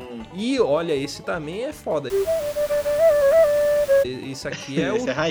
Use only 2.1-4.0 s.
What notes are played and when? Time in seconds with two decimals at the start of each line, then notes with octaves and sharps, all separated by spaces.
2.11 G4
2.26 E5
2.40 D5
2.55 D5
2.69 D5
2.84 D5
2.99 E5
3.10 D5
3.22 C#5
3.32 E5
3.44 D5
3.88 C#5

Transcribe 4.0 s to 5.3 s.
Esse aqui é Esse o é.